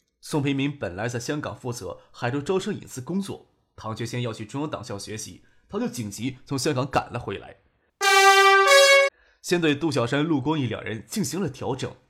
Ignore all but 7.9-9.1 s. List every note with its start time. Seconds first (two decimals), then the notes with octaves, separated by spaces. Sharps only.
8.02 G4
8.67 C#5